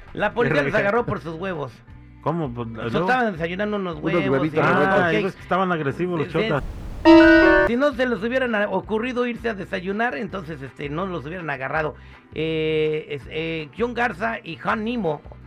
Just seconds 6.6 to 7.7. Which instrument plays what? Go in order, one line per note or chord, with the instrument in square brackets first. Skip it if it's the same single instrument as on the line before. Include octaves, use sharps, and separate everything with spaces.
[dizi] E4 [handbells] D#5 A#5
[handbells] F#6 G6
F#4 D5